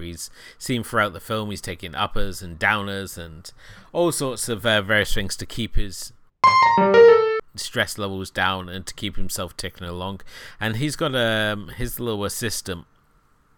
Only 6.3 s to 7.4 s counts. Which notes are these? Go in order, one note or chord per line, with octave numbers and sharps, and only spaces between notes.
C6
A#5
G3
A#4
A4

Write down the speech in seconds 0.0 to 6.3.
He's seen throughout the film. He's taking uppers and downers and all sorts of uh, various things to keep his